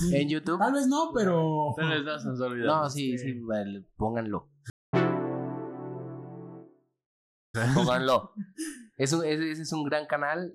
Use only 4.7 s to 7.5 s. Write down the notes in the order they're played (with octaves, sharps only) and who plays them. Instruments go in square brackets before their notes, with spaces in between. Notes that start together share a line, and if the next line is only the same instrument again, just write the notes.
[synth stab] C3 F3 D4 E4 F#4 A4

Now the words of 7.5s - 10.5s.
Pónganlo. Es un, ese, ese es un gran canal.